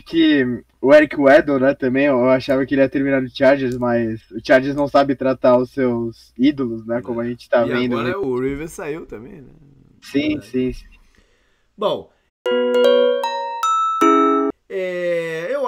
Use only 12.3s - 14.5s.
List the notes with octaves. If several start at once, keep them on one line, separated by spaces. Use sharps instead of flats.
F#4 B4
B3
B4
C#5
A#5
E6
C#4 E4 G#4 E6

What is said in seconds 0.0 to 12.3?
que o Eric Weddle, né, também, eu achava que ele ia terminar no Chargers, mas o Chargers não sabe tratar os seus ídolos, né, como a gente tá e vendo. agora né? o Rivers saiu também, né? Sim, sim, sim. Bom,